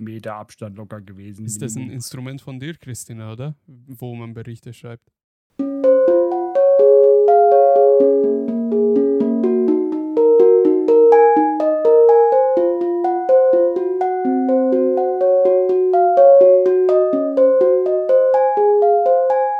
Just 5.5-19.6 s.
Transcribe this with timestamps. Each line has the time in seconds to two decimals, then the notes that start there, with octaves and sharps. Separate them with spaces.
5.59 C#4
5.84 C5
6.08 F4
6.32 F#5
6.55 C#5
6.79 G#4
7.04 G#4
7.28 F5
7.52 C#5
7.76 G#4
8.00 C#4
8.24 A#3
8.48 A#3
8.72 G#4
8.96 C#4
9.20 A#3
9.44 F#4
9.68 D#4
9.92 D#4
10.17 A#4
10.40 F#4
10.65 D#4
10.88 A#4
11.12 G#5
11.37 D#4
11.60 D#5
11.85 A#4
12.09 G#5
12.32 C5
12.57 F4
12.81 F4
13.04 F#5
13.29 C5
13.53 F4
13.76 F#4
14.01 F#5
14.25 C4
14.49 C5
14.73 F#4
14.97 F#5
15.21 C#5
15.45 F#4
15.69 F#4
15.94 F5
16.17 C#5
16.41 F#4
16.66 F#4
16.89 D#5
17.13 C#4
17.37 C5
17.61 F#4
17.86 D#5
18.09 C5
18.34 G#5
18.57 G#4
18.82 F5
19.06 C5
19.30 G#5